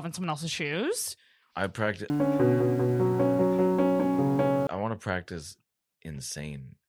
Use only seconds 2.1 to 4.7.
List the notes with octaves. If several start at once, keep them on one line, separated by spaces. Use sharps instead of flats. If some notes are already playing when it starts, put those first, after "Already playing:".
Already playing: D3
C#4
B2
B2
B2
F#3
C#4
F#3
F#3
C#4
C#4
C#3
C#4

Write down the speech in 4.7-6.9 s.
I want to practice insane